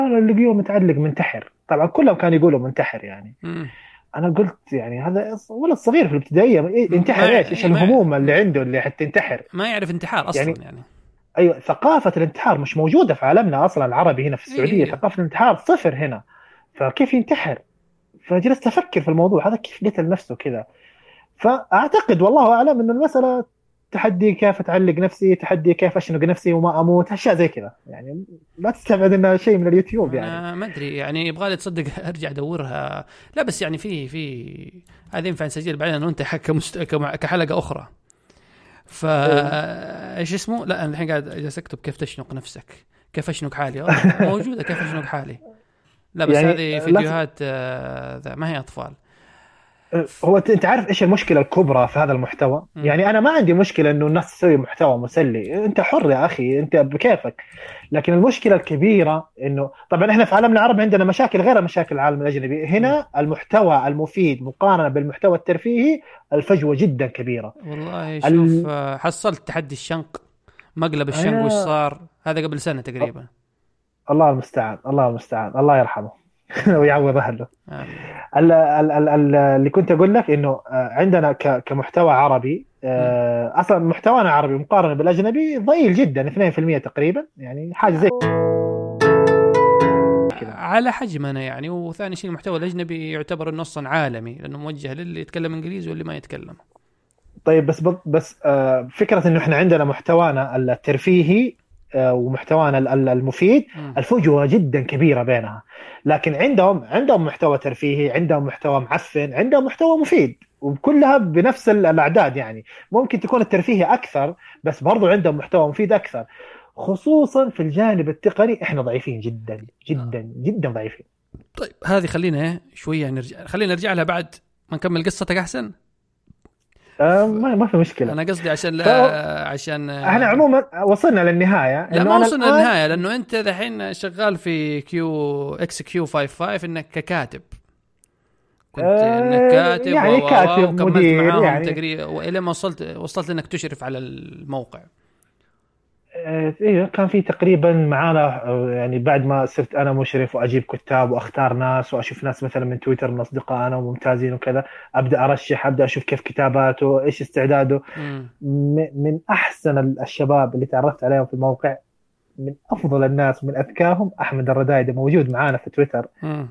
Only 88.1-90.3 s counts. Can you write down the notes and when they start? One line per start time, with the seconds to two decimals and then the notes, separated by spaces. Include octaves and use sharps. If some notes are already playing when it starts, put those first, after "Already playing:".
Already playing: B3
88.21 A2 E3
89.00 F#2 C#3 E3 A4
89.27 A4
89.54 B4
89.80 F#2 C#3 E3 B4